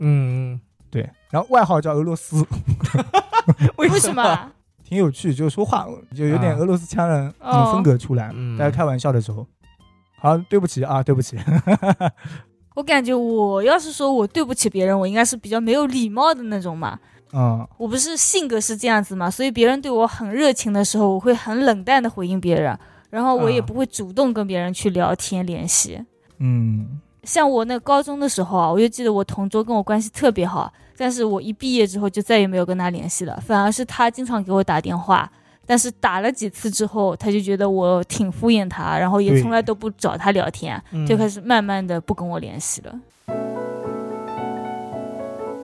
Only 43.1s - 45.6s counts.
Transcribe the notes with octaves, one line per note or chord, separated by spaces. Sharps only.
B2 A3 C#4 E5
B4
B2 A3 C#4 A4
A4
A5
B2 A3 C#4 F#5
A5
F#5
B2 A3 C#4 E5
E5
C#5
A4
C#4 B4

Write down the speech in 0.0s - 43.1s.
嗯，对，然后外号叫俄罗斯，为 为什？么？挺有趣，就说话就有点啊俄罗斯腔的那哦种风格出来。嗯大家开玩笑的时候，好，对不起啊，对不起。我感觉我要是说我对不起别人，我应该是比较没有礼貌的那种嘛。嗯，我不是性格是这样子嘛，所以别人对我很热情的时候，我会很冷淡的回应别人，然后我也啊不会主动跟别人去聊天联系。嗯，像我那高中的时候啊，我就记得我同桌跟我关系特别好，但是我一毕业之后就再也没有跟他联系了，反而是他经常给我打电话，但是打了几次之后，他就觉得我挺敷衍他，然后也从来都不找他聊天，嗯就开始慢慢的不跟我联系了。